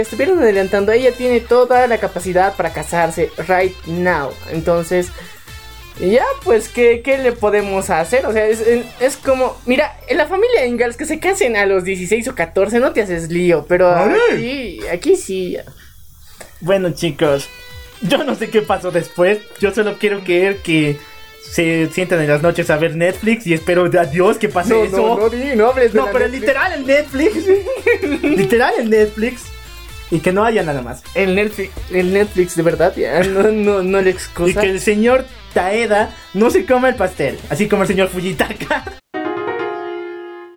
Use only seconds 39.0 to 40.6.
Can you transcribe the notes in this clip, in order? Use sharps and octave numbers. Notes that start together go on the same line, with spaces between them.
D#4 F#4
F4 G#4
F4 G#4
F#4 A#4
F4 G#4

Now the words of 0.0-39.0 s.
estuvieran adelantando. Ella tiene toda la capacidad para casarse right now. Entonces, ya, pues, ¿qué, qué le podemos hacer? O sea, es, es como, mira, en la familia Ingalls que se casen a los 16 o 14, no te haces lío. Pero aquí, aquí sí. Bueno, chicos, yo no sé qué pasó después. Yo solo quiero creer que se sientan en las noches a ver Netflix y espero a Dios que pase No, eso. no, no, di- no hables de No, pero Netflix. literal en Netflix. literal en Netflix. Y que no haya nada más. El Netflix, el Netflix de verdad, ya no, no, no le Y excusa. que el señor Taeda no se coma el pastel. Así como el señor Fujitaka.